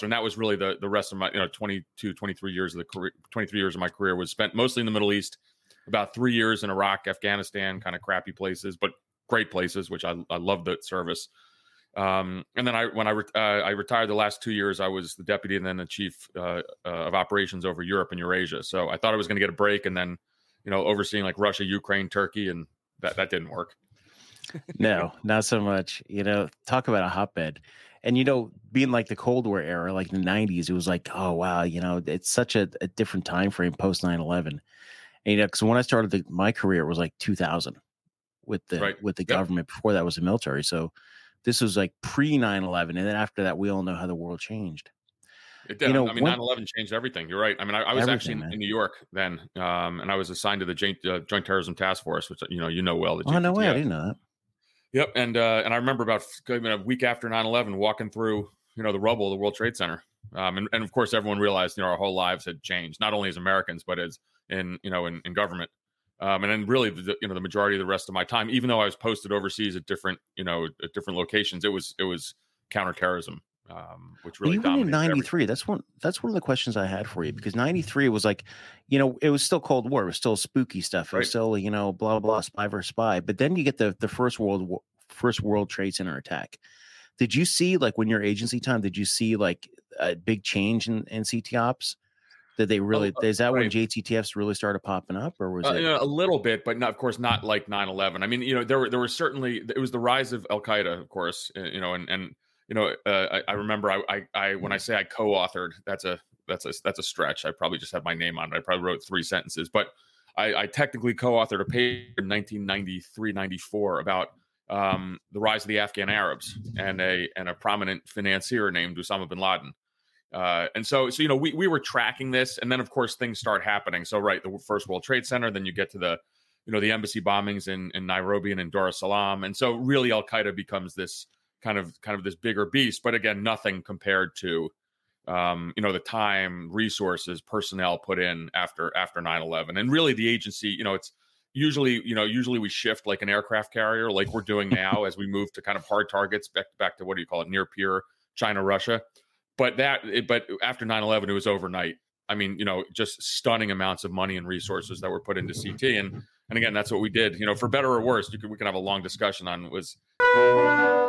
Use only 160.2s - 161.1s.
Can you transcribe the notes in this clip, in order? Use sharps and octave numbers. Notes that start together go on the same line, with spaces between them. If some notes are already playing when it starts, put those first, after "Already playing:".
Already playing: B4
B2
D4
B3